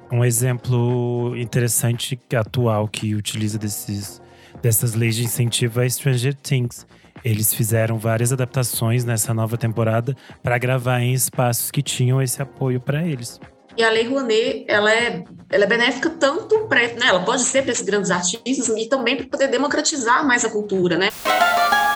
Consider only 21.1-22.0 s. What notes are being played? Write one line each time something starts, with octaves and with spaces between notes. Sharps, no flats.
D#4 C5 E5 F#5
F5 A5
D5
G#5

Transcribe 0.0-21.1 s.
Um exemplo interessante atual que utiliza desses, dessas leis de incentivo é Stranger Things. Eles fizeram várias adaptações nessa nova temporada para gravar em espaços que tinham esse apoio para eles. E a Lei Rouanet, ela é, ela é benéfica tanto para, né, ela pode ser para esses grandes artistas e também para poder democratizar mais a cultura, né?